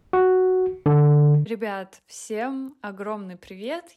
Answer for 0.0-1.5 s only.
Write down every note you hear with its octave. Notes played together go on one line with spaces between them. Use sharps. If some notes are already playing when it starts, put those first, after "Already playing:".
F#4
D3